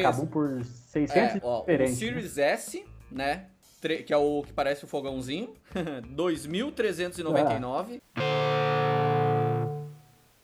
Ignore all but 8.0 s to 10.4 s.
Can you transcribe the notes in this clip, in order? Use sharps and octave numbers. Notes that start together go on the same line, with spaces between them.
A#2 D3 C5